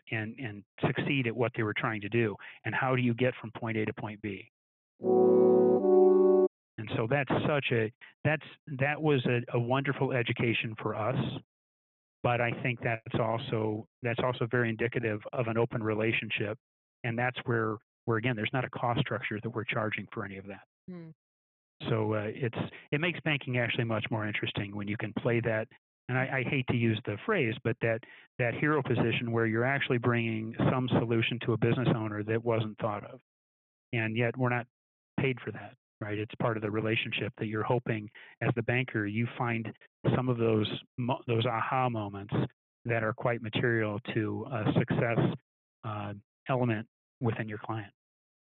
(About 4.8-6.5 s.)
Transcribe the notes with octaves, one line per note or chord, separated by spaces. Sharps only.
A2 F#3 B3 F#4
G3 D4 F#4